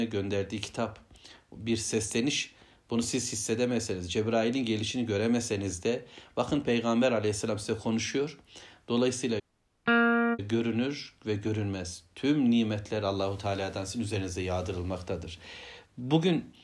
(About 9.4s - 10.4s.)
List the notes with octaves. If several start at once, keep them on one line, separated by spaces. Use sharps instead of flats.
A#3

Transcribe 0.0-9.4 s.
gönderdiği kitap bir sesleniş. Bunu siz hissedemezseniz, Cebrail'in gelişini göremeseniz de bakın Peygamber aleyhisselam size konuşuyor. Dolayısıyla